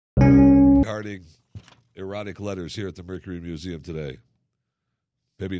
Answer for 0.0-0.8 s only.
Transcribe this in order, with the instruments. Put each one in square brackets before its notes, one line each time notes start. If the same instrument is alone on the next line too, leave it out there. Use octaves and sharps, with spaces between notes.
[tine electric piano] C2 C#4